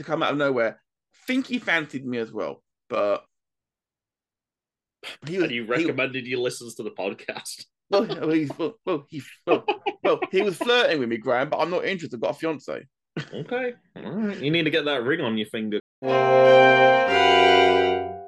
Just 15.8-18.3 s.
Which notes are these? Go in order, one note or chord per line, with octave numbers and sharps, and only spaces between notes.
C3 A#3 C4
G5
F#2 G4 B4 F5 F#5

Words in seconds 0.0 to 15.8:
come out of nowhere. Think he fancied me as well, but he And you recommended you listens to the podcast. well, well, he's, well, well, he, well, well, he was flirting with me, Graham, but I'm not interested. I've got a fiance. Okay. All right. You need to get that ring on your finger